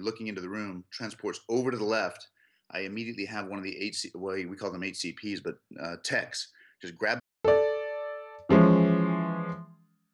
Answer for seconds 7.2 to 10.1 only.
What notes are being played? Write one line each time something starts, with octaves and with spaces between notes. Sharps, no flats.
A4 D5
E3 F3 G#3 C#4